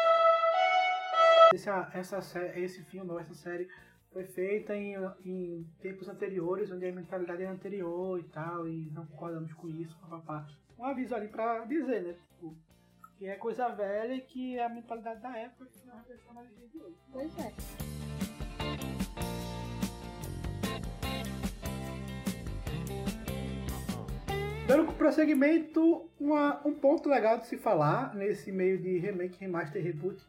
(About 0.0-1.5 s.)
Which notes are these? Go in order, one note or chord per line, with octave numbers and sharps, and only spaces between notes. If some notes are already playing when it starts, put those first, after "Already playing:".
Already playing: E5
F#5
E5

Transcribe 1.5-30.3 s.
Esse, essa, esse filme ou essa série foi feita em, em tempos anteriores, onde a mentalidade era anterior e tal, e não concordamos com isso, papapá. Um aviso ali pra dizer, né? Tipo, que é coisa velha e que é a mentalidade da época que não reflete mais de hoje. Pois é. Dando prosseguimento, uma- um ponto legal de se falar nesse meio de remake, remaster, reboot,